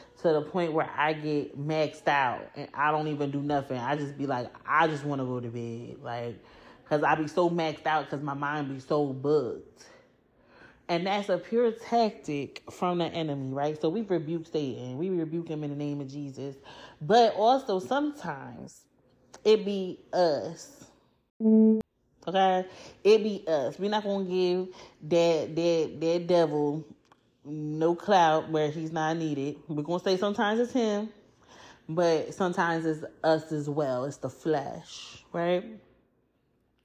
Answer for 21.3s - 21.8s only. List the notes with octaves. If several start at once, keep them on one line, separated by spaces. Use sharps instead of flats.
A3